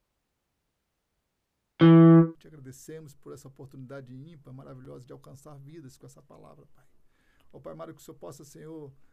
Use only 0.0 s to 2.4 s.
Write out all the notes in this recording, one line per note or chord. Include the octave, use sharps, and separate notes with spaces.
E3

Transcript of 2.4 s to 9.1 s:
Te agradecemos por essa oportunidade ímpar, maravilhosa de alcançar vidas com essa palavra, Pai. Ó oh, Pai amado, que o Senhor possa, Senhor,